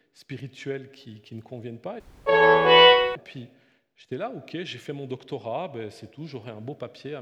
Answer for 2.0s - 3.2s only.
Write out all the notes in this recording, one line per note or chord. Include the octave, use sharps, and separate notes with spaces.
E2 E3 A4 C#5
F#4 B4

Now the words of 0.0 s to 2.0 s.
spirituels qui, ne conviennent pas.